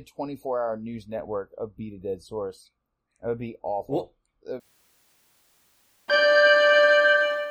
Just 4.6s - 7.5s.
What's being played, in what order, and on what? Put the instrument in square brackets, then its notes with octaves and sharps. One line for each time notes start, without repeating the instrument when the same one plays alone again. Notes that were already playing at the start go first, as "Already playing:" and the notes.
[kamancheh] D5 [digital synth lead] G6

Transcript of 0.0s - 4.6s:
a 24 hour news network of Beat a Dead Source. That would be awful. Well,